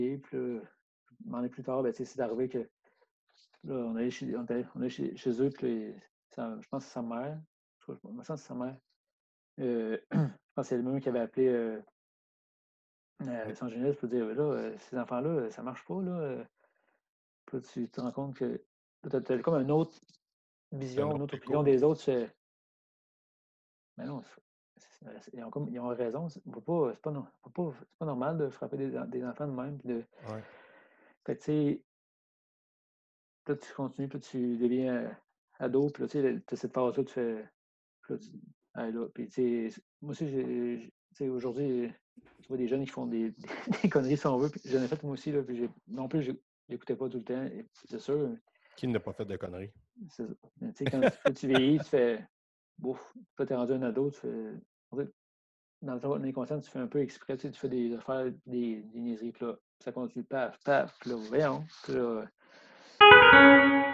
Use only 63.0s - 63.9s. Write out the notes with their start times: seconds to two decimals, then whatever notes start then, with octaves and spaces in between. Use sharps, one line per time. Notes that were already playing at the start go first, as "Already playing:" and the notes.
63.01 G#4
63.11 B4
63.22 A#4
63.33 C#4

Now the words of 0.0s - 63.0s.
Puis là, un plus tard, ben, c'est arrivé que là, on allait chez, on allait, chez, chez, eux, puis je pense que c'est sa mère. Je, me sens sa mère. Euh, je pense que c'est le même qui avait appelé euh, euh, San Genèse pour dire là, euh, ces enfants-là, ça marche pas. Là. Puis tu te rends compte que tu as, comme une autre vision, une autre opinion des autres. Mais non, ils ont, ils ont raison. C'est pas, pas, pas, pas, normal de frapper des, des enfants de même. De... Ouais. Fait tu sais, là, tu continues, puis tu deviens euh, ado, puis là, tu sais, cette phase-là, tu fais. Puis là, tu, là, puis, tu sais, moi aussi, aujourd'hui, tu vois des jeunes qui font des, des conneries, si on veut. J'en ai fait moi aussi, là, puis non plus, j'écoutais pas tout le temps, c'est sûr. Qui n'a pas fait de conneries? C'est ça. Tu sais, quand tu vieillis, tu fais bouf, toi, tu es rendu un ado, tu fais. Dans ton inconscient, tu fais un peu exprès, tu, sais, tu fais des affaires, des, des niaiseries, puis là, ça continue, paf, paf, puis là, voyons, puis là,